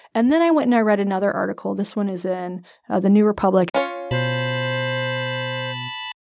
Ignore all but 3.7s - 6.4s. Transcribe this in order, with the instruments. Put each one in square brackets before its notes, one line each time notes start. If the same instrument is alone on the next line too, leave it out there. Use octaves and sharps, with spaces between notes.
[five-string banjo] C#4 F4 C#5
[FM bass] B2 [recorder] C5 [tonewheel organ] A5 B5